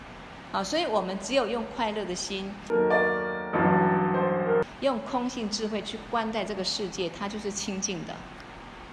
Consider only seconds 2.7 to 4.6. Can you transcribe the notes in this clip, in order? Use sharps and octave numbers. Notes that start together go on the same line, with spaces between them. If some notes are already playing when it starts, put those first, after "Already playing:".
Already playing: D#2 D#3 F#3 A4 A#4
D5
A1 G2 F#3
C5
A#4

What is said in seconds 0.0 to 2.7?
啊，所以我们只有用快乐的心，